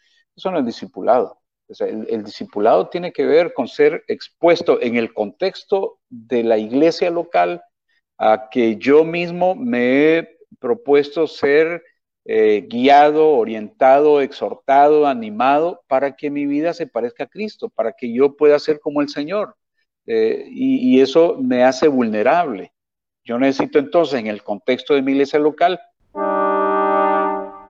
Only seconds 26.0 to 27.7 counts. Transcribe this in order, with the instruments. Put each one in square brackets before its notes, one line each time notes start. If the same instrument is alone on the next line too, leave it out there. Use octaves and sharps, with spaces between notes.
[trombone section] G3 D4 D#4 G4